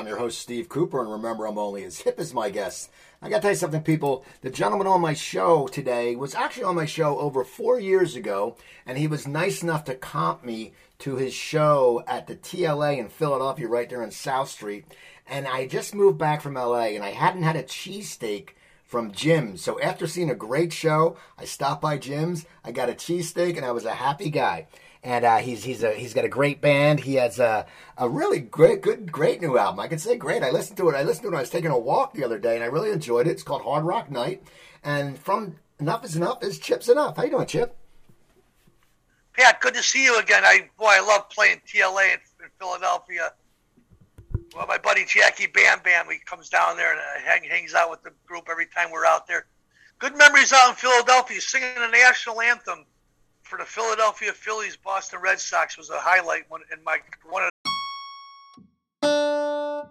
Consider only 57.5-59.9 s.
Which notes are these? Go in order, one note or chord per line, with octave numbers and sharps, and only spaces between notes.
C#6
D4